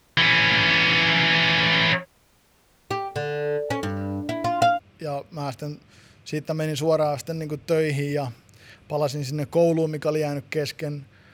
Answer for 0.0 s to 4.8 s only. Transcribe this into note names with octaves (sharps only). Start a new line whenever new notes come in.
E3 C#4
G4
D3
C#4
G2
E4
F4
F5